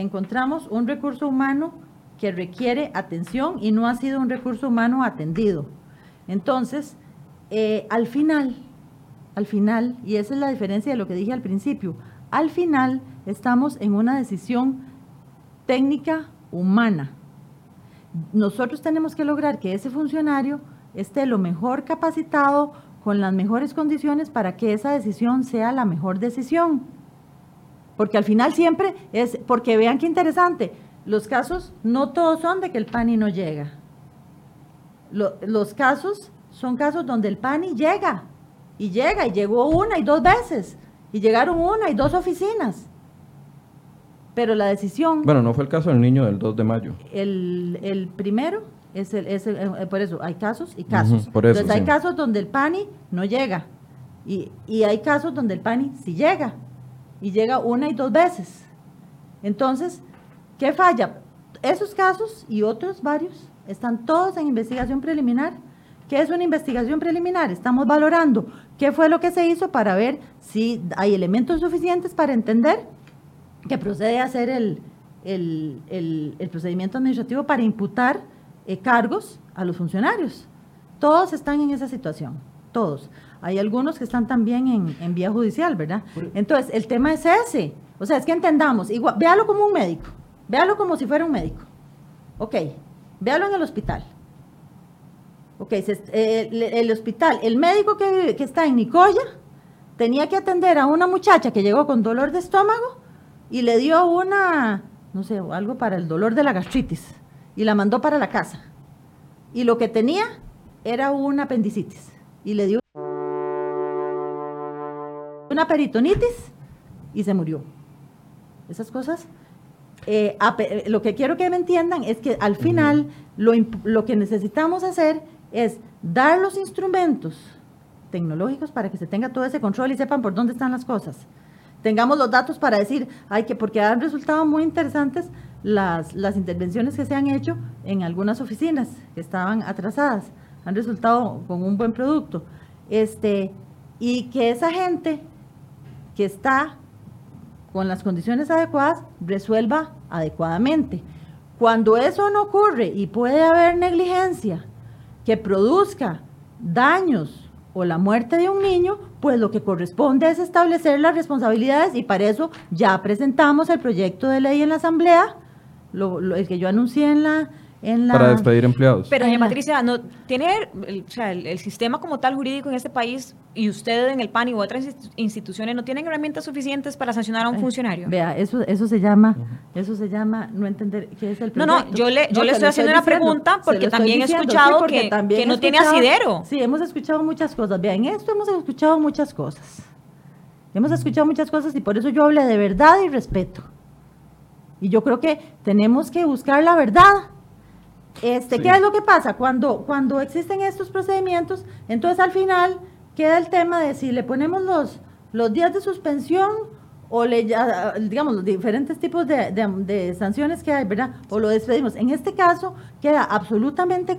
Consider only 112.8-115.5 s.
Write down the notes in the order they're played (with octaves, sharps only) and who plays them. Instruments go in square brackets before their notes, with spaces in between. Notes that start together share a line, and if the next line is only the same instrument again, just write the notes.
[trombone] D3 [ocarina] F#4